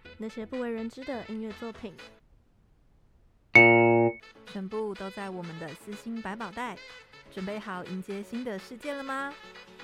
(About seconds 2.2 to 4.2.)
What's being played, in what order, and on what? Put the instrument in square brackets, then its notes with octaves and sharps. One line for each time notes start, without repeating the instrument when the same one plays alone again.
[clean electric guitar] A#2 [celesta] C#7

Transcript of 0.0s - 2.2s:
那些不为人知的音乐作品，